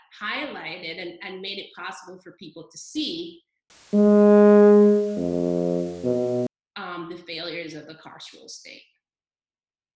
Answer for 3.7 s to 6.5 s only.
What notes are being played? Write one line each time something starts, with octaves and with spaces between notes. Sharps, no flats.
G#3
F2
B2